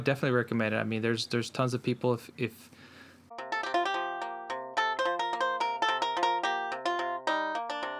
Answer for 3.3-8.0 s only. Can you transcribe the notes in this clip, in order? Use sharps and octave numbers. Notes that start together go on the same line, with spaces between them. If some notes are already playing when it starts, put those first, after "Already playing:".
Already playing: A#3
C3
A4
C3 G4
F4
G4
F3
A#3
C3
C3 A4
C5
F3
A#4
A#3
C5
C3 A#4
A4
C3
A#4
F3
A#4
A#3 G4
C3
F4
C3
G3 D#4
A#3
D4
C3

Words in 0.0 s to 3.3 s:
definitely recommend it. I mean, there's there's tons of people if if